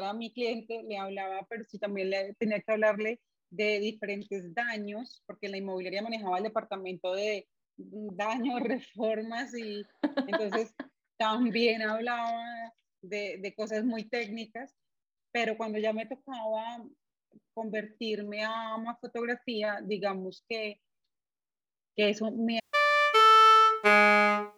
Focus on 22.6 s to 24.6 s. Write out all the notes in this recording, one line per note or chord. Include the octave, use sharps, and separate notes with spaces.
D5
A4
G#3